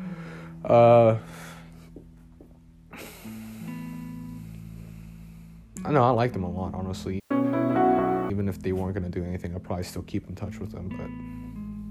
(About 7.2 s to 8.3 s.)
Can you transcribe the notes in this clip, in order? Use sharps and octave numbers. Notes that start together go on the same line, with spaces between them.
B2 C#4
B2 E4
E4
B1 F#4
B1 F#4